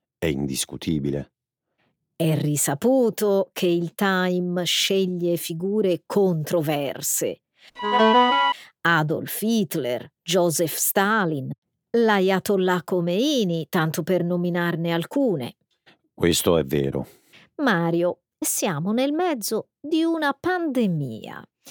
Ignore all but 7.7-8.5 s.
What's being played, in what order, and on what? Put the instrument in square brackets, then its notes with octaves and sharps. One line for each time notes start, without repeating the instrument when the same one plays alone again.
[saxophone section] G#3 [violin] B5
[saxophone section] B3
A3
B3
C#4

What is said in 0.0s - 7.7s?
è indiscutibile. È risaputo che il Time sceglie figure controverse.